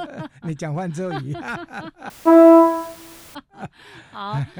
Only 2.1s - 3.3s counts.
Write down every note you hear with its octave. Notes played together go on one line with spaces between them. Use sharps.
E4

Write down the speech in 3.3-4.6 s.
好，